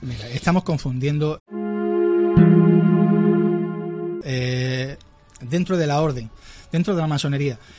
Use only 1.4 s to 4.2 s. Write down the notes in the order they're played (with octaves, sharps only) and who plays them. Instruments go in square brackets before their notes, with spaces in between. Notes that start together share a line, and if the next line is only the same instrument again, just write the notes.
[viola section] G#3 F4
[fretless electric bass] E3 G3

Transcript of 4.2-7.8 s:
eh, dentro de la orden, dentro de la masonería.